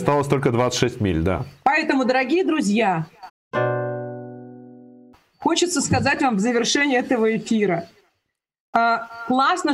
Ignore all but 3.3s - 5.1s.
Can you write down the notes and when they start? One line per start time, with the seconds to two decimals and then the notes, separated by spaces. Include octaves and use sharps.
3.53 B2 D4 C5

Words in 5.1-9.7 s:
хочется сказать вам в завершении этого эфира. Классно,